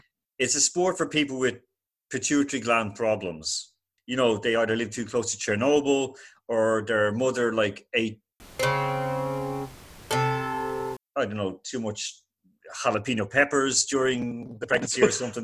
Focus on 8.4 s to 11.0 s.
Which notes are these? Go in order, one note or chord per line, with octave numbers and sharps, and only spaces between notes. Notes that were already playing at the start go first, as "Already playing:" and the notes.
C#3 C4
C3 A4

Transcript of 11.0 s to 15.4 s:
I don't know too much jalapeno peppers during the pregnancy or something.